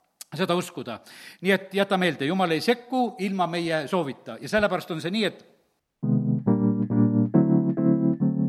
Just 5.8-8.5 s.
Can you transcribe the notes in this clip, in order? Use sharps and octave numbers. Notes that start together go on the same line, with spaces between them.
C3 D#3 G#3 B3
A#2 G3 A#3 D4
A#2 G3 A#3 D4
D3 F#3 A3 C4 E4
D3 F#3 A3 C4 E4
D3 F#3 A3 C4